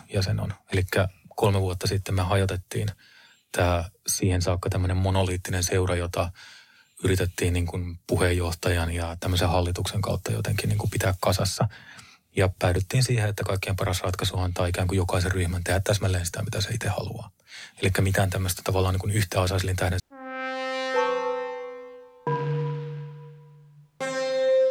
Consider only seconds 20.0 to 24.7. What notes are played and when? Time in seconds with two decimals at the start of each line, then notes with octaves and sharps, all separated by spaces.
20.13 C4
20.94 B4 A5 C#6
22.27 D3
24.00 C4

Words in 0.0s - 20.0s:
jäsen on. Eli kolme vuotta sitten me hajotettiin tämä siihen saakka tämmöinen monoliittinen seura, jota yritettiin niin kuin puheenjohtajan ja tämmöisen hallituksen kautta jotenkin niin kuin pitää kasassa. Ja päädyttiin siihen, että kaikkien paras ratkaisu on antaa ikään kuin jokaisen ryhmän tehdä täsmälleen sitä, mitä se itse haluaa. Eli mitään tämmöistä tavallaan niin kuin yhtä Asaislin tähden